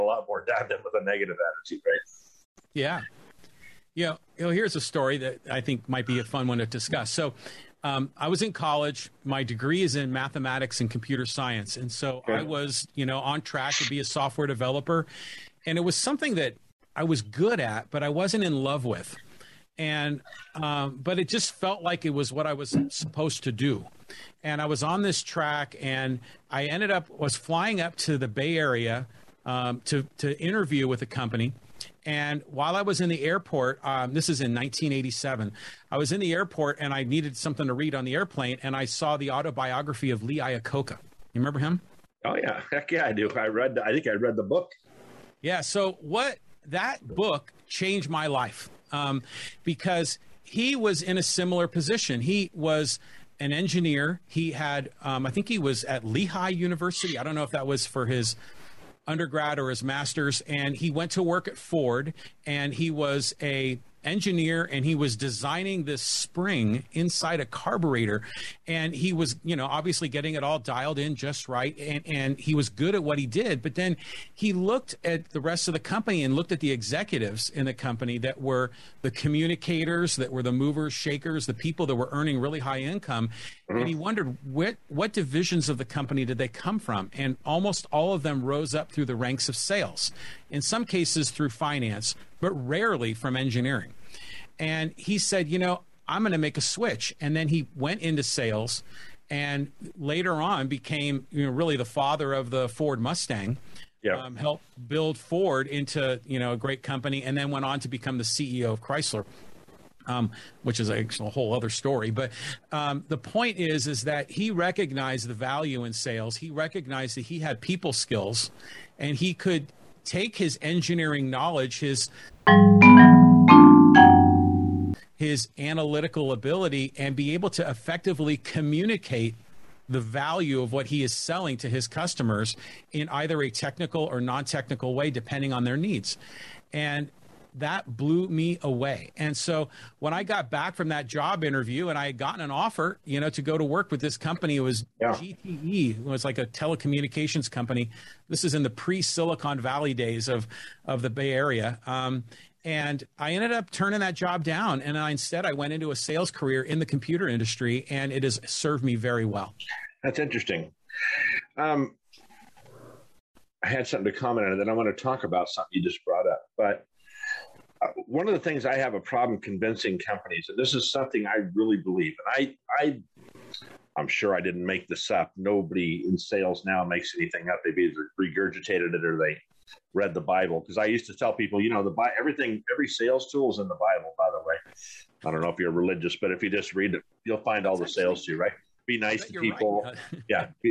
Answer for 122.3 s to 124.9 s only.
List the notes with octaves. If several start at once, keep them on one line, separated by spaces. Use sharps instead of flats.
G#2 F3 G3
G#3 B3
E3 F#3
A3 C4 D4 F4
F#2 F#5 G5 G#6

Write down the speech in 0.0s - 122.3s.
lot more done than with a negative attitude, right? Yeah. Yeah, you know, here's a story that I think might be a fun one to discuss. So, um, I was in college. My degree is in mathematics and computer science, and so okay. I was, you know, on track to be a software developer, and it was something that I was good at, but I wasn't in love with, and um, but it just felt like it was what I was supposed to do, and I was on this track, and I ended up was flying up to the Bay Area um, to to interview with a company and while I was in the airport, um, this is in 1987, I was in the airport and I needed something to read on the airplane, and I saw the autobiography of Lee Iacocca. You remember him? Oh yeah, heck yeah, I do. I read. I think I read the book. Yeah. So what that book changed my life um, because he was in a similar position. He was an engineer. He had, um, I think he was at Lehigh University. I don't know if that was for his undergrad or his master's, and he went to work at Ford, and he was a engineer and he was designing this spring inside a carburetor and he was you know obviously getting it all dialed in just right and, and he was good at what he did. But then he looked at the rest of the company and looked at the executives in the company that were the communicators that were the movers shakers the people that were earning really high income mm-hmm. and he wondered what what divisions of the company did they come from and almost all of them rose up through the ranks of sales in some cases through finance but rarely from engineering. And he said, you know, I'm going to make a switch. And then he went into sales and later on became you know, really the father of the Ford Mustang. Yeah. Um, helped build Ford into you know a great company, and then went on to become the CEO of Chrysler. Um, which is a, whole other story. But um, the point is, is that he recognized the value in sales. He recognized that he had people skills, and he could take his engineering knowledge, his